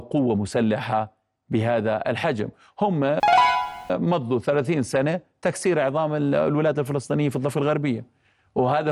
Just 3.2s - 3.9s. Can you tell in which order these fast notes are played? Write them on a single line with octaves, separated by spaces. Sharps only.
G#5 F5 F#5 B5